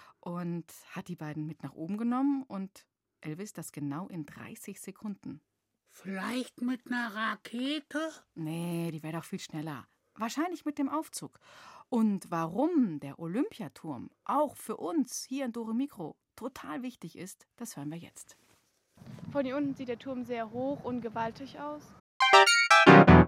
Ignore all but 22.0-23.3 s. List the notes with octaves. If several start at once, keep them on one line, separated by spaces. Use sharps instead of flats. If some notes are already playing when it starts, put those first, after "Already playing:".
G5 C6
G4 D5 E5 A#5 D6
F6 A#6 C#7 D7
E5 G5 G#5 D6
B2 D#3 F#3 G3 C#4 F4
E2 G2 B2 D3 E3 F#3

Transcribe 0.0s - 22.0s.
und hat die beiden mit nach oben genommen und Elvis das genau in 30 Sekunden. Vielleicht mit einer Rakete? Nee, die wäre doch viel schneller. Wahrscheinlich mit dem Aufzug. Und warum der Olympiaturm auch für uns hier in Dore Mikro total wichtig ist, das hören wir jetzt. Von hier unten sieht der Turm sehr hoch und gewaltig aus.